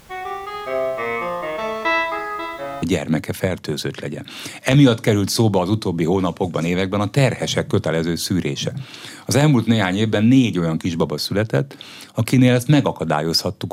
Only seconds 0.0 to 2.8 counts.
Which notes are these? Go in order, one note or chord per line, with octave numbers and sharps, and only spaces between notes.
F#4
G4
G#4
C3
A#2
F3
D#3
A3
E4
G#4
E4
C#3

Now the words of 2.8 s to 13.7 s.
gyermeke fertőzött legyen. Emiatt került szóba az utóbbi hónapokban, években a terhesek kötelező szűrése. Az elmúlt néhány évben négy olyan kisbaba született, akinél ezt megakadályozhattuk